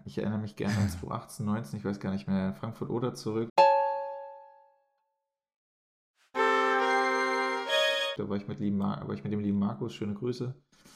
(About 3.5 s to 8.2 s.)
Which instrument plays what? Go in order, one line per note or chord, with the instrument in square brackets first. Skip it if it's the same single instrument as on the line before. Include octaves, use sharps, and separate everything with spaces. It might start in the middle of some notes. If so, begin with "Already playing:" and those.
[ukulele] C#5 G#5 A5
[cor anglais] C4 [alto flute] G4 [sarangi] A4
[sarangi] A#4 [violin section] C7
[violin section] C#5 D#5 G#6